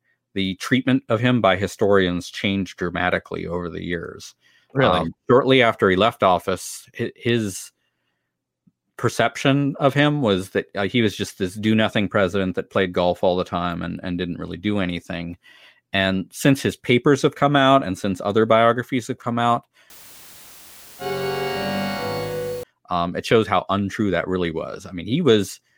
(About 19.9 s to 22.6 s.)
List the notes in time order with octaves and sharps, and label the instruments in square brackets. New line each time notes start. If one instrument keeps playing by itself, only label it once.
[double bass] F#1 [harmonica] A#3 C#4 F#5 [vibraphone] G4 G#4
[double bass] G1 [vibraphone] D5
[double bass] G#1 [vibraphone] B4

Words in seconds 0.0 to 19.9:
the treatment of him by historians changed dramatically over the years. Really? Um, shortly after he left office, his perception of him was that uh, he was just this do nothing president that played golf all the time and, and didn't really do anything. And since his papers have come out and since other biographies have come out,